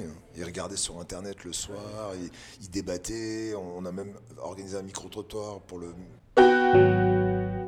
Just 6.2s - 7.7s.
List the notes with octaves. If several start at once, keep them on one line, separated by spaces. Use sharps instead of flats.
B3 F#4 G5
G#1 F#3